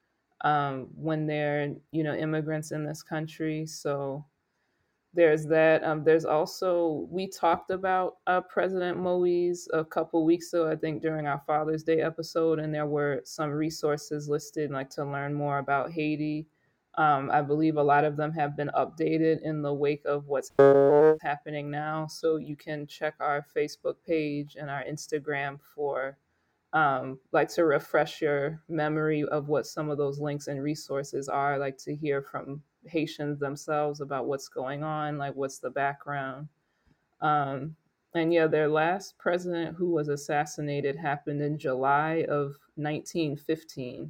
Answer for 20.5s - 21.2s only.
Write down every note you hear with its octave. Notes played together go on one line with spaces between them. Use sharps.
C#3
C#3
D3
D#3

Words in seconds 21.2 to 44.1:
happening now, so you can check our Facebook page and our Instagram for um, like to refresh your memory of what some of those links and resources are, like to hear from Haitians themselves about what's going on, like what's the background. Um, and yeah, their last president who was assassinated happened in July of 1915.